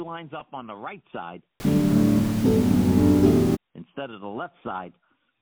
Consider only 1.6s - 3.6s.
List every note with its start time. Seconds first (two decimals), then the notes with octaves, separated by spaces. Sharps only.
1.64 G2 D3 F#3 A3
1.91 A2
2.17 G2
2.44 F#2 G3 B3 F#4 A4
2.70 F#2
2.90 F#2
2.97 G2
3.23 B2 E3 A3 E4 G4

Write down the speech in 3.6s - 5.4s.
instead of the left side,